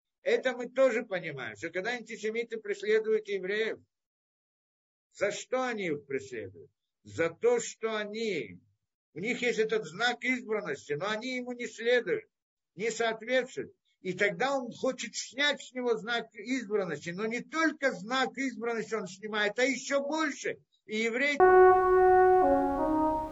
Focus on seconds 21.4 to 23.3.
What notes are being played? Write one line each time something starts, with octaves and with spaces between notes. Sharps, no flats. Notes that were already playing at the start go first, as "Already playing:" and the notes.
Already playing: F#4
F#4
C#4
D#4